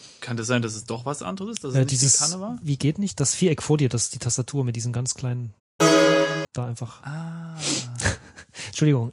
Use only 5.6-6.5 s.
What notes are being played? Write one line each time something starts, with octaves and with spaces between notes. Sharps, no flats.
D#3 C#4 G#4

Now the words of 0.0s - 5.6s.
Kann das sein, dass es doch was anderes ist? Dass Äh, dieses, die Kanne war? wie geht nicht? Das Viereck vor dir, das ist die Tastatur mit diesen ganz kleinen,